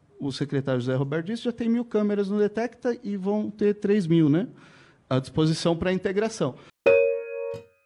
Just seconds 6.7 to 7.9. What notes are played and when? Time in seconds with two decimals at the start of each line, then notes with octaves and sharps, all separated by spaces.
6.86 A#4 C#5 D#7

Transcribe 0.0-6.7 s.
o secretário José Roberto disse, já tem mil câmeras no Detecta e vão ter 3 mil, né? à disposição para integração.